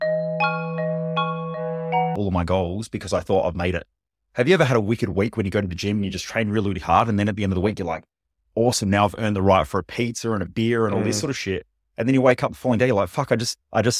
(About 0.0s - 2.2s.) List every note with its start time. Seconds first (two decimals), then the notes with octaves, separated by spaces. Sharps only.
0.01 E3 D#5
0.40 G#5 C#6 F6
0.78 D#5
1.16 G#5 C#6 F6
1.54 E3 D#5
1.92 F#5 A#5